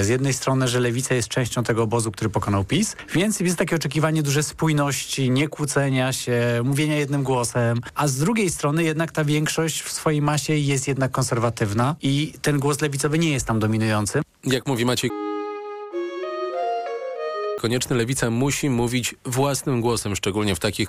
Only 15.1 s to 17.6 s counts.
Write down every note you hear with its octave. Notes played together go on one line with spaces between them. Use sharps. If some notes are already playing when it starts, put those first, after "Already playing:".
Already playing: D#4 G#4
F4 C#5
F#4
D#5
F#4
C5 F5
A#4
A#4 C#5
C5
A#4 D#5
G#4